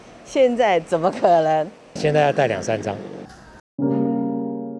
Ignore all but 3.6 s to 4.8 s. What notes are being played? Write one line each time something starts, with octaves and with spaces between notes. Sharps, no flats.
C#3 G3 A#3